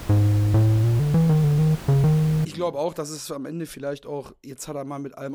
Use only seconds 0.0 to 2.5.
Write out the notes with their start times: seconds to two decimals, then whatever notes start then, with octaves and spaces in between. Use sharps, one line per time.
0.09 G#2
0.54 A2
0.84 A#2
0.99 D3
1.14 E3
1.29 D#3
1.44 D3
1.59 D#3
1.88 C#3
2.04 D#3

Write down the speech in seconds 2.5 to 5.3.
Ich glaube auch, dass es am Ende vielleicht auch, jetzt hat er mal mit allem